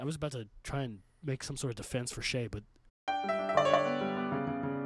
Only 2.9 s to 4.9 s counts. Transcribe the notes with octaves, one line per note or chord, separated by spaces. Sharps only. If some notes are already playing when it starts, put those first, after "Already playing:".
D4 G5
G3 E5
D4
E5
D3 D5
C#5
D4 D5
B3
G3
B3
C#3
C#3
C#3